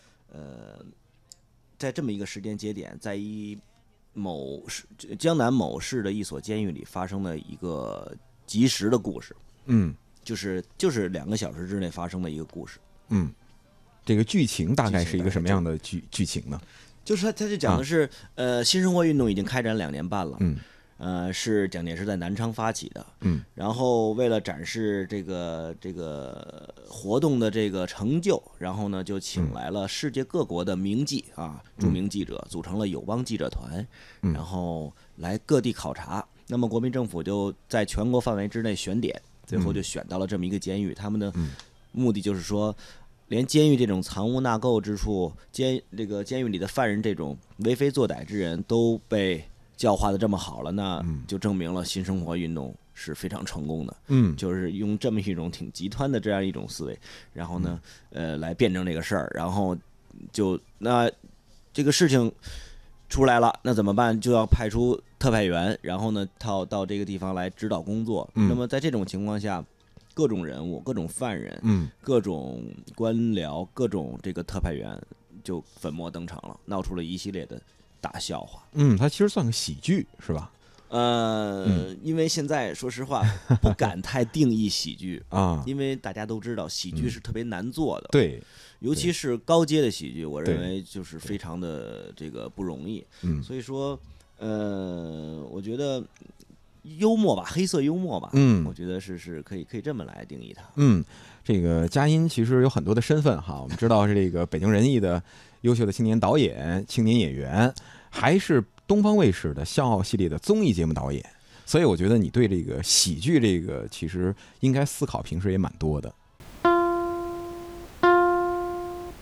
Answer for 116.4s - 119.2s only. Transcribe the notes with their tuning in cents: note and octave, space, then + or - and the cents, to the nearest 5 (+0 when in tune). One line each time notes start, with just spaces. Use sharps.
F4 -20
F4 +10